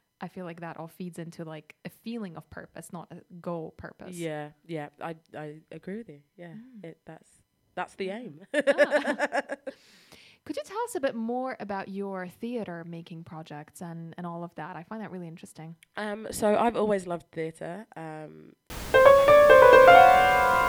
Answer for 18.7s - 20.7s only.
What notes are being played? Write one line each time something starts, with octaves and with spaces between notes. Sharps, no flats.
C5
C#5
D5
C5
B4
C5
F5
F#5